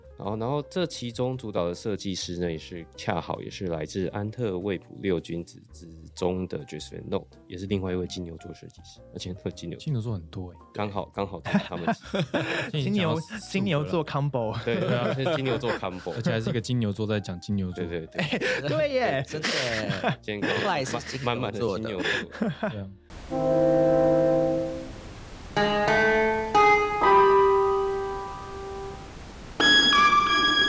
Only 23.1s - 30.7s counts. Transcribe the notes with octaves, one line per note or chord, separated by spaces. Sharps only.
D#3 C4 E4
G#3
A3
G#4
G4 B5 D#6
G#6
D6
G#6